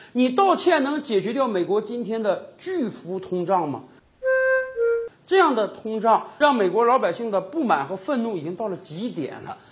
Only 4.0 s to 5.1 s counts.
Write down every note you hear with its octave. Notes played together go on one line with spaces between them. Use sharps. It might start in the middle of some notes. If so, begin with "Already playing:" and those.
C5
A#4